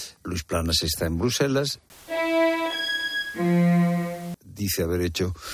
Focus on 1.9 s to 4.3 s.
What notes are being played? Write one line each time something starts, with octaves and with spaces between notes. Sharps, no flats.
E4
G#6
F3